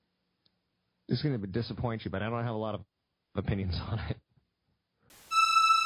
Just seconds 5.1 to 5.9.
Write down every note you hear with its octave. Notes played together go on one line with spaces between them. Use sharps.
E6